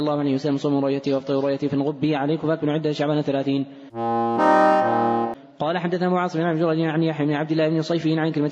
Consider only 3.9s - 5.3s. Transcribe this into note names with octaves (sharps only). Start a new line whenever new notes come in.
A#2
G3 C4 D#4
A#2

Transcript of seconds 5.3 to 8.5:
قال حدثنا معاص بن عبد الرجل عن يحيى بن عبد الله بن صيفي عن كلمة